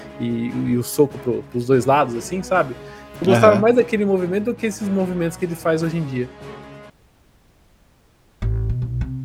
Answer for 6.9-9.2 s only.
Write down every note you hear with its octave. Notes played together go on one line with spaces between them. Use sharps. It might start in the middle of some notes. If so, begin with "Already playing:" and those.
A1
B2
B1
C3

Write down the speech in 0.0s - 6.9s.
e, e o soco pro, pros dois lados, assim, sabe? Eu gostava Aham. mais daquele movimento do que esses movimentos que ele faz hoje em dia.